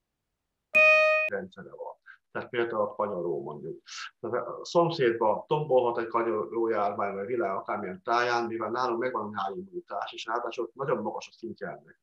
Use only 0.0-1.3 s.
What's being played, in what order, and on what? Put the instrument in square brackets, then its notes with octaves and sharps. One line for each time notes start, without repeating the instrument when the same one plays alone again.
[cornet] D#5 [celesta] D#7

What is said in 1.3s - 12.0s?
rendszere van tehát például a kanyaró mondjuk. Tehát a szomszédban tombolhat egy kanyaró járvány, vagy világ akármilyen táján, mivel nálunk megvan a nyálimmunitás, és ráadásul nagyon magas a szintje ennek.